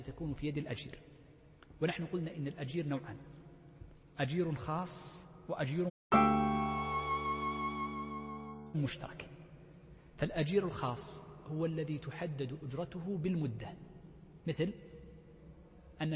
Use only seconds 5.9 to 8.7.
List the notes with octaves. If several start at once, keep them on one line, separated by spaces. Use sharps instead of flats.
D2 G4 F5 G5 C#6 E6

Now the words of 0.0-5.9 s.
تكون في يد الأجير. ونحن قلنا إن الأجير نوعان أجير خاص وأجير